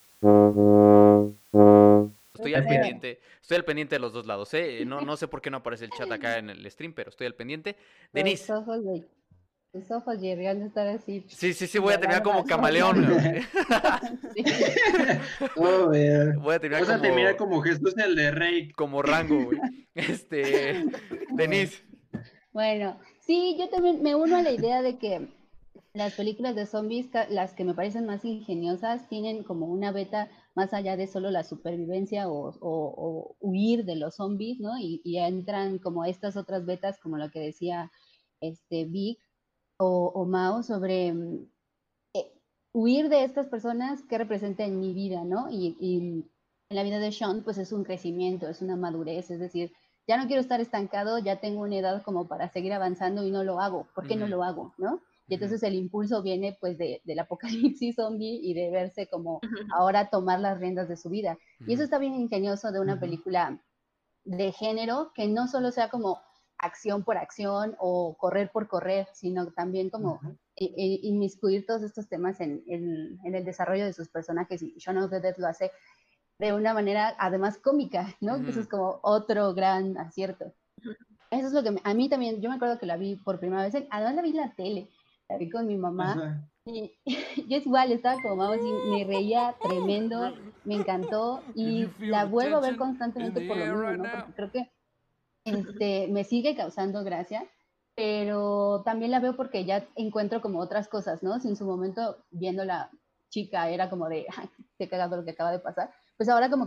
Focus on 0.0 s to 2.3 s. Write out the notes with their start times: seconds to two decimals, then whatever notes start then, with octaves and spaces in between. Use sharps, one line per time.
0.24 G#2
0.56 G#2
1.55 G#2